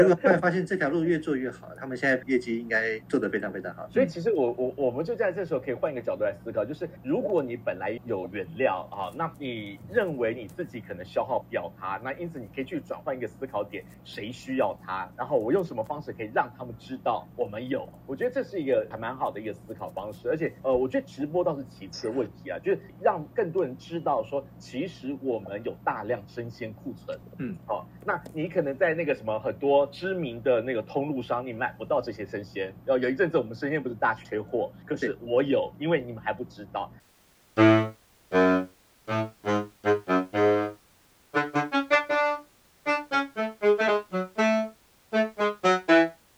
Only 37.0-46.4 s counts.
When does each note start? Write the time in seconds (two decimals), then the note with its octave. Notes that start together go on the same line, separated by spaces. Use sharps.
37.57 A2
38.33 F#2
39.09 A2
39.46 G#2
39.84 G#2
40.09 F#2
40.34 G#2
41.35 D3
41.54 D3
41.73 C#4
41.91 D4
42.10 D4
42.87 D4
43.12 C#4
43.37 A3
43.62 G#3
43.79 A3
43.87 G#3
44.12 F#3
44.37 A3
45.13 A3
45.39 G#3
45.64 F#3
45.88 E3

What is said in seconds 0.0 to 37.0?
结果后来发现这条路越做越好，他们现在。业绩应该做得非常非常好，所以其实我我我们就在这时候可以换一个角度来思考，就是如果你本来有原料啊，那你认为你自己可能消耗不了它，那因此你可以去转换一个思考点，谁需要它？然后我用什么方式可以让他们知道我们有？我觉得这是一个还蛮好的一个思考方式，而且呃，我觉得直播倒是其次的问题啊，就是让更多人知道说，其实我们有大量生鲜库存，嗯，好、啊，那你可能在那个什么很多知名的那个通路商，你买不到这些。生鲜，然后有一阵子我们生鲜不是大缺货，可是我有，因为你们还不知道。